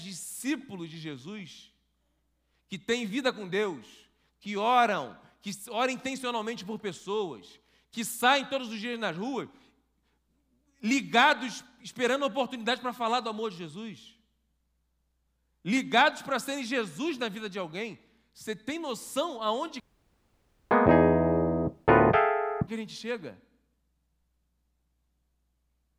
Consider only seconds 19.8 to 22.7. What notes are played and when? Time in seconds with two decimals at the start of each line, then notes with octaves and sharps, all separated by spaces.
20.71 G#3 A#3 B3
20.87 E2 D#4 G#4
21.88 D2 A2 B3 F4 A#4 B4
22.13 G#4 A4 E5 F5 G5